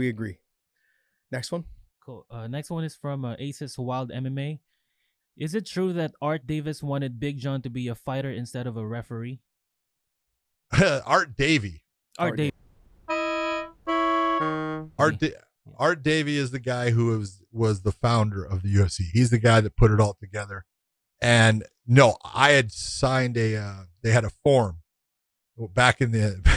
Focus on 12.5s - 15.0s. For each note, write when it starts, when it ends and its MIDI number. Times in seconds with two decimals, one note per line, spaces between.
13.10 13.66 64
13.10 13.63 75
13.88 14.40 64
13.88 14.53 73
14.40 14.84 51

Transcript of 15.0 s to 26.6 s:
Art da- Art Davie is the guy who was was the founder of the UFC. He's the guy that put it all together. And no, I had signed a. Uh, they had a form back in the